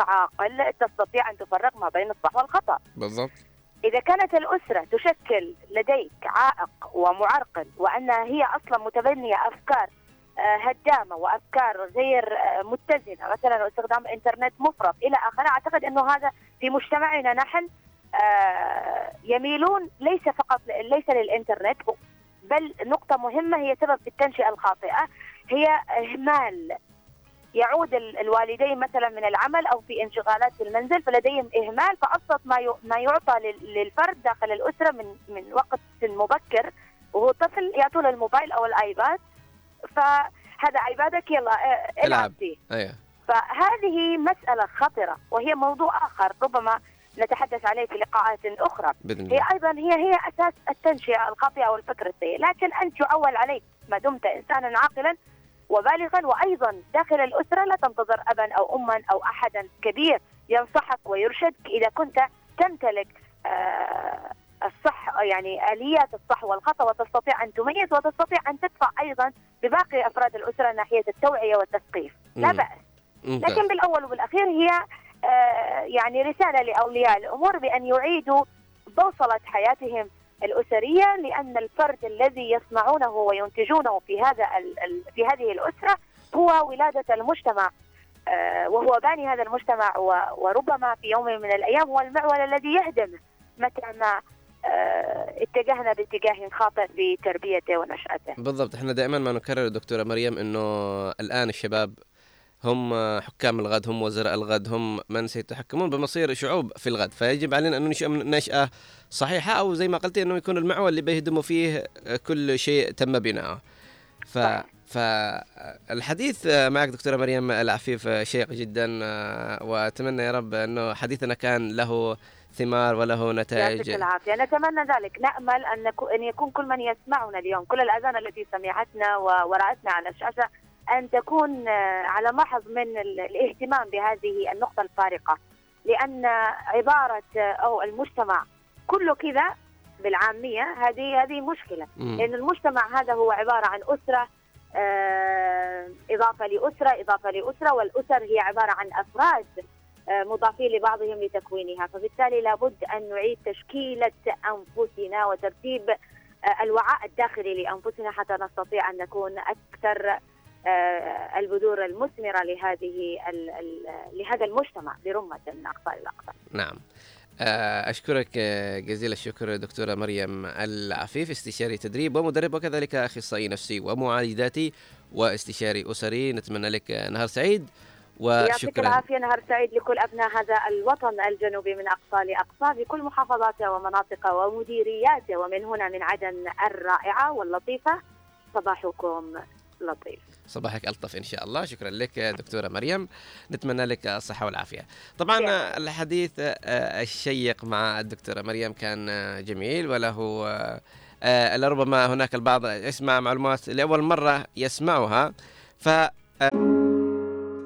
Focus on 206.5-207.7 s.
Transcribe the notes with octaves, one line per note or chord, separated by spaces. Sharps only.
F#2 G#3 C#4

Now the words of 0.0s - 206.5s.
عاقل تستطيع أن تفرق ما بين الصح والخطأ. بالضبط. إذا كانت الأسرة تشكل لديك عائق ومعرقل وأنها هي أصلا متبنية أفكار آه، هدامة وأفكار غير آه، متزنة مثلا استخدام الإنترنت مفرط إلى آخره أعتقد أنه هذا في مجتمعنا نحن آه، يميلون ليس فقط ليس للإنترنت بل نقطة مهمة هي سبب في التنشئة الخاطئة هي إهمال يعود ال- الوالدين مثلا من العمل أو في انشغالات في المنزل فلديهم إهمال فأبسط ما ما يعطى لل- للفرد داخل الأسرة من من وقت مبكر وهو طفل يعطوه الموبايل أو الآيباد. فهذا ايبادك يلا آه، العب. فيه أيوه. فهذه مسألة خطرة وهي موضوع آخر ربما نتحدث عليه في لقاءات أخرى. بإذن هي أيضا هي هي أساس التنشئة الخاطئة والفكر السيء. لكن أنت يعول عليك ما دمت انسانا عاقلا وبالغا وأيضا داخل الأسرة لا تنتظر ابا أو اما أو احدا كبير ينصحك ويرشدك إذا كنت تمتلك آه الصح يعني آليات الصح والخطأ وتستطيع أن تميز وتستطيع أن تدفع أيضا بباقي أفراد الأسرة ناحية التوعية والتثقيف لا. بأس. لكن بالأول وبالاخير هي آه، يعني رسالة لأولياء الأمور بأن يعيدوا بوصلة حياتهم الأسرية لأن الفرد الذي يصنعونه وينتجونه في هذا في هذه الأسرة هو ولادة المجتمع آه، وهو باني هذا المجتمع وربما في يوم من الأيام هو المعول الذي يهدمه متى ما آه، اتجهنا باتجاه خاطئ في تربيته ونشأته. بالضبط إحنا دائما ما نكرر دكتورة مريم إنه الآن الشباب هم حكام الغد هم وزراء الغد هم من سيتحكمون بمصير شعوب في الغد. فيجب علينا أن ننشئ نشأة صحيحة أو زي ما قلتي إنه يكون المعول اللي بيهدموا فيه كل شيء تم بناؤه. ف فالحديث معك دكتورة مريم العفيف شيق جدا وأتمنى يا رب أنه حديثنا كان له ثمار وله نتائج. يعطيك العافية، نتمنى ذلك، نكو- أن يكون كل من يسمعنا اليوم، كل الأذان التي سمعتنا ورأتنا على الشاشة أن تكون آه، على محض من ال- الاهتمام بهذه النقطة الفارقة، لأن عبارة آه، أو المجتمع كله كذا بالعامية هذه هذه مشكلة مم. لأن المجتمع هذا هو عبارة عن أسرة آه، إضافة لأسرة إضافة لأسرة والأسر هي عبارة عن أفراد آه، مضافين لبعضهم لتكوينها فبالتالي لابد أن نعيد تشكيلة أنفسنا وترتيب الوعاء الداخلي لأنفسنا حتى نستطيع أن نكون أكثر آه، البذور المثمرة لهذه لهذا المجتمع برمة اقصى الاقصى. نعم. آه، أشكرك آه، جزيل الشكر دكتورة مريم العفيف استشاري تدريب ومدرب وكذلك أخصائي نفسي ومعالجاتي واستشاري أسري. نتمنى لك آه، نهار سعيد يعطيك وشكرا. العافية نهار سعيد لكل أبناء هذا الوطن الجنوبي من اقصى لاقصى في كل محافظاته ومناطقه ومديرياته ومن هنا من عدن الرائعة واللطيفة. صباحكم لطيف. صباحك ألطف إن شاء الله. شكرا لك دكتورة مريم. نتمنى لك الصحة والعافية. طبعا الحديث آه، الشيق مع الدكتورة مريم كان آه، جميل. وله آه، لربما هناك البعض يسمع معلومات لأول مرة يسمعها. ف